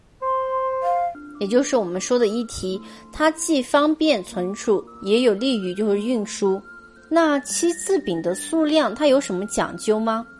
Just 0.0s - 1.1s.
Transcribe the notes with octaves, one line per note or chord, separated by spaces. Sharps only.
C5 C6
F5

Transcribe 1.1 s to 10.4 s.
也就是我们说的一提，它既方便存储，也有利于就是运输。那七字饼的数量它有什么讲究吗？